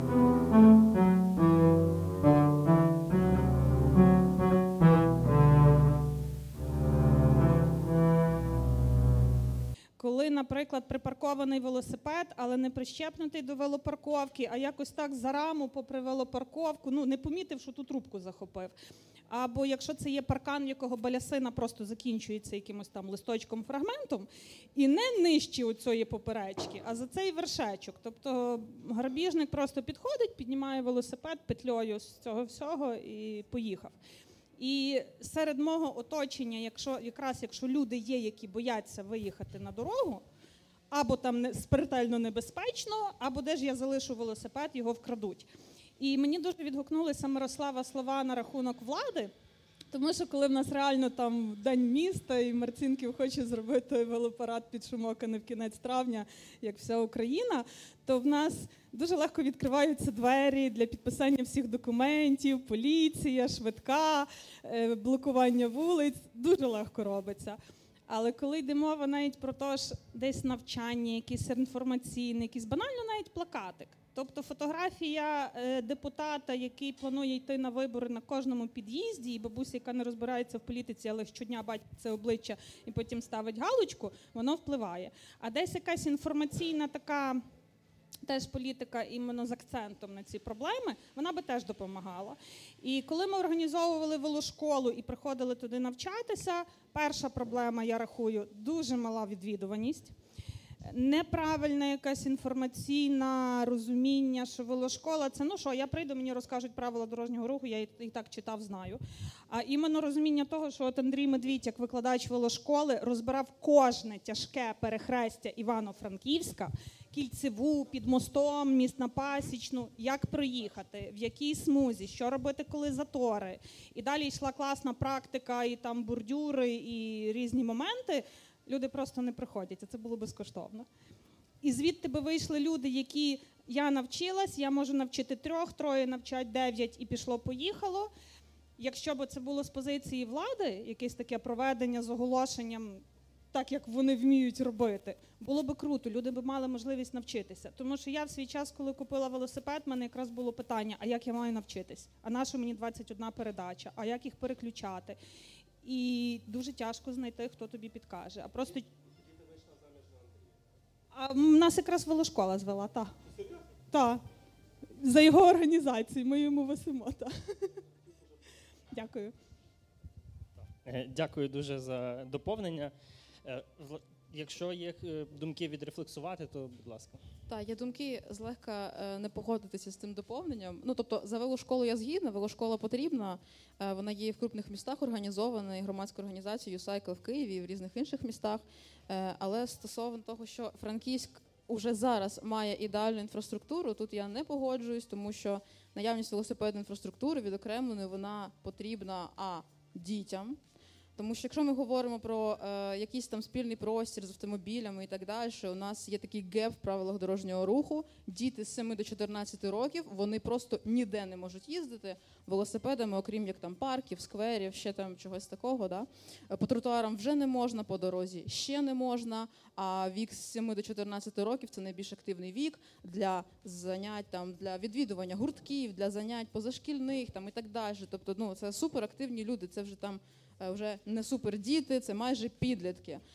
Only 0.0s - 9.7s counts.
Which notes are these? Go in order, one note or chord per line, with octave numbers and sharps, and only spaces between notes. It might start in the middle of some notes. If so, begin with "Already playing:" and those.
Already playing: E2 C3
B3
A3
F#3
F#2 E3
D3
E3
D2 C3 F#3
F#3
F#3
C2 B2 E3
D3
D2 C3
E3
E3
C2 B2